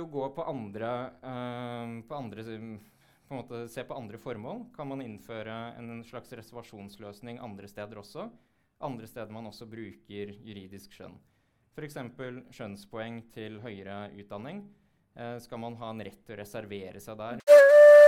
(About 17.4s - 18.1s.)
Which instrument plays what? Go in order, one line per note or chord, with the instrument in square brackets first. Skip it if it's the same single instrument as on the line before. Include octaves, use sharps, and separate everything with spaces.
[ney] D5
C#5
D5